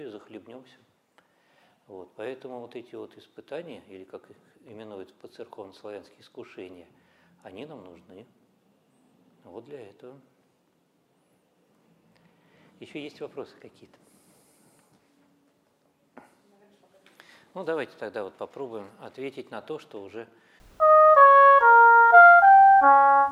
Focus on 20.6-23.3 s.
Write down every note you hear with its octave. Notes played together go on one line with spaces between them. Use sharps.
D#5
C#5
A#4
F5
G5
C#4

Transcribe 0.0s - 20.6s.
и захлебнемся. Вот, поэтому вот эти вот испытания, или как их именуют по-церковно-славянски искушения, они нам нужны. Вот для этого. Еще есть вопросы какие-то? Ну, давайте тогда вот попробуем ответить на то, что уже